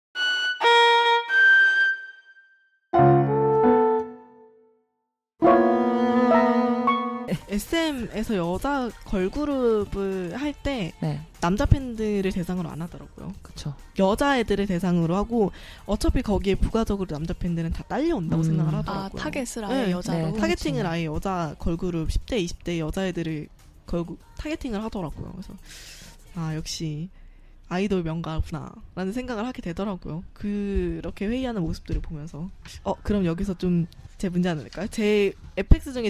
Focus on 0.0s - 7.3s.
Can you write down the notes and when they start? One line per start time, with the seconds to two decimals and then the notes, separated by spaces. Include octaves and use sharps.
0.17 F#6
0.62 A#4
1.31 G6
2.94 C#2 F4 F#5
3.29 A4
3.63 B3
5.42 A#3 B3 E4 F4 C#5
6.31 E5 A#5
6.87 C#6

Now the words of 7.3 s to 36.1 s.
SM에서 여자 걸그룹을 할때 네. 남자 팬들을 대상으로 안 하더라고요. 그렇죠. 여자애들을 대상으로 하고 어차피 거기에 부가적으로 남자 팬들은 다 딸려온다고 음. 생각을 하더라고요. 아, 타겟을 아예 네, 여자로. 네, targeting을. 아예 여자 걸그룹 10대, 20대 여자애들을 걸고 targeting을 하더라고요. 그래서 아 역시 아이돌 명가구나 라는 생각을 하게 되더라고요. 그렇게 회의하는 모습들을 보면서 어 그럼 여기서 좀제 문제 하나 낼까요? 제 에프엑스 중에